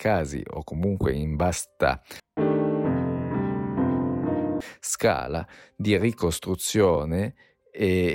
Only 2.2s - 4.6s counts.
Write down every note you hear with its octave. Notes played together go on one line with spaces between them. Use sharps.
D#3 A3 D4 G4
G1 F2 C3
D2 C3 G3
G1 F2 C3 F3 C4
G2 F3 A#3 D#4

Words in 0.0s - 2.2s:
casi o comunque in vasta